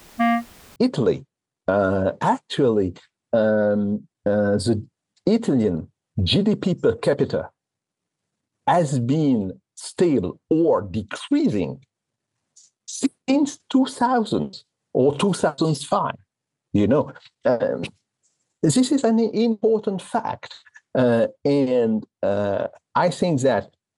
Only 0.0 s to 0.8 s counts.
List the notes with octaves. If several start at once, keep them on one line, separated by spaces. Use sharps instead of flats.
A#3